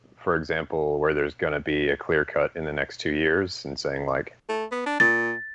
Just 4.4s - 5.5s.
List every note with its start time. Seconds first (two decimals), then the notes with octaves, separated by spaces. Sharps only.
4.49 A3
4.71 B3
4.86 D4
5.00 A#2 A6